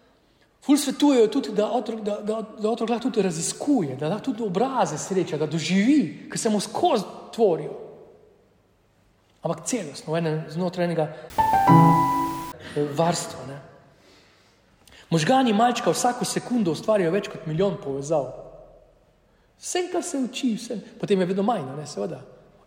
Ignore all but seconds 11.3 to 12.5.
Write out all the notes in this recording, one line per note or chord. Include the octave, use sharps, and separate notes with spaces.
A5
G5
C#3 E3 B5